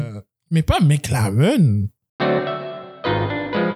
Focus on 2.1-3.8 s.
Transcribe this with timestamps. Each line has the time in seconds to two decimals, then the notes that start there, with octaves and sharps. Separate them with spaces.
2.20 D3 F#3 A3 C4 F#4 D5
2.47 E5
3.04 G#1 D#4 F4 B4 D#5
3.30 D4
3.53 F3 G#3 B4